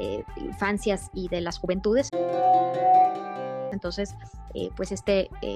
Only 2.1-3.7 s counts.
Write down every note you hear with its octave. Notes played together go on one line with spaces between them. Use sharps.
C3 F3 F4
F#3 F#4 G4
C3
F3 F4
D#3 F#3 F#4
G3 G4
G3
G3 G4
C3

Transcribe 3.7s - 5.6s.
Entonces, pues este